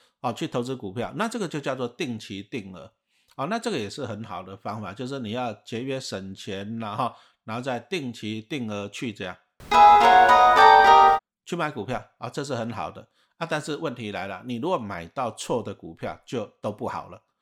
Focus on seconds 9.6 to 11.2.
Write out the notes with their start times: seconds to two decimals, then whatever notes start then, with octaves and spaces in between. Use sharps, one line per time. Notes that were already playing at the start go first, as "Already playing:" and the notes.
9.71 G#4 B4 E5
10.00 F4 A#4 C#5 F#5
10.29 B4 D#5 F#5
10.56 A4 D5 G5 A#5
10.84 G4 A#4 D#5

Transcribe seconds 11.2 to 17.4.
去买股票啊，这是很好的。啊，但是问题来了，你如果买到错的股票，就都不好了